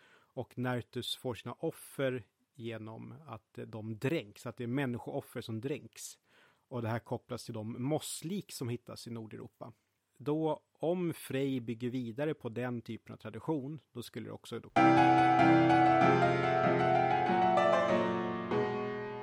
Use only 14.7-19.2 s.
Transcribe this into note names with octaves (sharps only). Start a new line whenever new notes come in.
C3 E3 G3 F5 G5
F#5 G#5
F#5 G#5
C3 E3 G3 F5 G5
F#5 G#5
E5 F#5
C3 F3 G#3 F5 G5
D#5 F5
E5 F#5
C3 F3 G#3 D#5 F5
E5 F#5
F5 G5
F#5 G#5
A#2 F#3 F#5 G#5
E5 F#5
D5 E5
C5 D5
A#2 F#3 C#5 D#5
B2 G#3